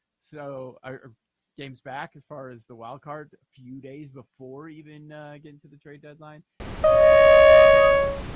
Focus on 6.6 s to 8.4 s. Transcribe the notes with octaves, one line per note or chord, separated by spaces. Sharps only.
C#5 D#5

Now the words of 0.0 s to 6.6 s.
So our games back as far as the wild card, a few days before even uh, getting to the trade deadline.